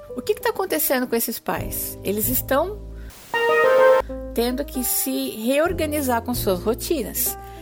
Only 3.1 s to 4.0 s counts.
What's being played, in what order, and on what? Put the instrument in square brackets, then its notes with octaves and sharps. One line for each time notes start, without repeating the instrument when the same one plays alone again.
[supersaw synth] A#4 [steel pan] A#5
[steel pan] D#5
[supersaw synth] A4 [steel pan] C5
[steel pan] C5